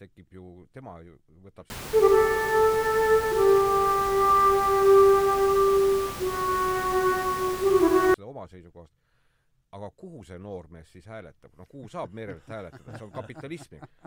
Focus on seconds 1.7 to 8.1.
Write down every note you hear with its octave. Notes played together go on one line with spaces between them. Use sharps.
A4
G4
A4
F#4
G4
F#4
G4
F#4
E4
F#4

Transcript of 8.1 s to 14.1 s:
seda oma seisukohast, aga kuhu see noormees siis hääletab, no kuhu saab merelt hääletada, see on kapitalism,